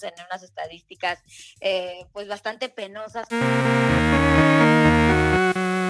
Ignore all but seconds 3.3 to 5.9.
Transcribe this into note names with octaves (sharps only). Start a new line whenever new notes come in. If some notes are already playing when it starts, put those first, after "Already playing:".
Already playing: A#3
C3
A#3
D#2
C#4
D#3
A#3
D#2
F#4
F#3
F#3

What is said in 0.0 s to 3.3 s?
en unas estadísticas eh, pues bastante penosas